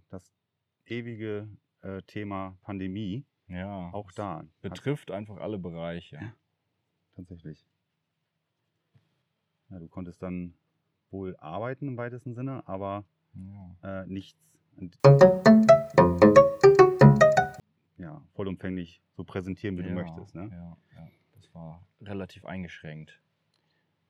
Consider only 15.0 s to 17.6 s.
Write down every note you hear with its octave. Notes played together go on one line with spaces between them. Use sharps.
C#3
F#3
A3
E5
F2
G#2
C#5
G4
F#4
C#2
D#5
F#5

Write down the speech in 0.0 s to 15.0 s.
Das ewige äh, Thema Pandemie. Ja. Auch da. Betrifft einfach alle Bereiche. Tatsächlich. Ja, du konntest dann wohl arbeiten im weitesten Sinne, aber Ja. äh, nichts